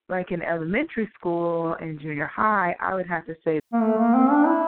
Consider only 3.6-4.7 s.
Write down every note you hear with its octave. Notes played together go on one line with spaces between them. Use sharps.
A#3
A3
A#3
C4
D4
E4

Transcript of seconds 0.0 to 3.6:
like in elementary school and junior high, I would have to say